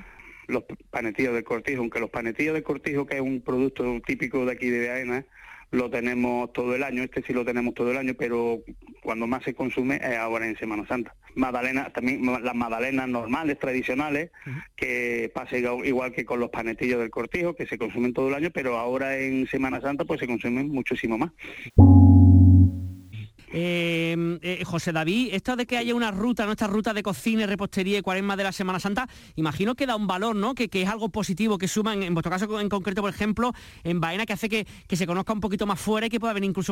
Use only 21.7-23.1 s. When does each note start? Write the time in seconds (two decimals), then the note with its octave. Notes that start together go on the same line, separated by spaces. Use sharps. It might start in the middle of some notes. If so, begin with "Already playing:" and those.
21.78 F#2 A#3 C4 C#4